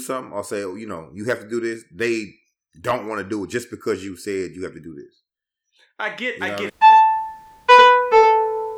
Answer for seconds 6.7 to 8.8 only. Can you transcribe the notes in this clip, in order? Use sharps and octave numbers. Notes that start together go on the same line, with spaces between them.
A5
B4
A4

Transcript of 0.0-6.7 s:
something or say, oh, you know, you have to do this, they don't want to do it just because you said you have to do this. I get, You know I get